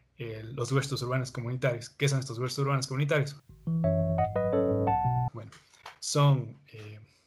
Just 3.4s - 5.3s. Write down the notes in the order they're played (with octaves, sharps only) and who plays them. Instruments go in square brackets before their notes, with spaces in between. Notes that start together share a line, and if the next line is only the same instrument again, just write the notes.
[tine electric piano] G#1
E3
F#2 C#5 E5
G#1
G#2 D#5 F#5
F#3 B4 D#5
C#4 A4 C#5
G#2
B1 F#5 A5
B2